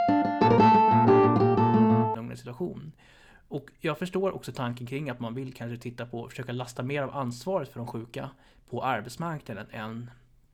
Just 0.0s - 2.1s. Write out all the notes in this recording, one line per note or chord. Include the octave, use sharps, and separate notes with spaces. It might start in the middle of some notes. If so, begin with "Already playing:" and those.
Already playing: F5
D4
D4
A#2 A4
A#4
A3 A4
A3
A#2
D4 G4
A#2
F4
A#2 G4
A#2 A4
A3
A#2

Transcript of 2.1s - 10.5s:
lugnare situation. Och jag förstår också tanken kring att man vill kanske titta på, försöka lasta mer av ansvaret för de sjuka på arbetsmarknaden än